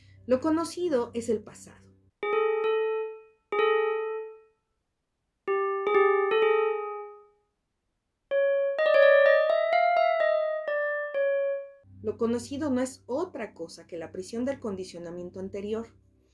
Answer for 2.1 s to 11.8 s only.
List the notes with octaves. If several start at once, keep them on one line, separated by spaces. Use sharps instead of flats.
G#4
A4
A4
G#4
A4
G4
G#4
G4
A4
G#4
C#5
D#5
D5
C#5
D5
D#5
E5
F5
E5
D#5
D5
C#5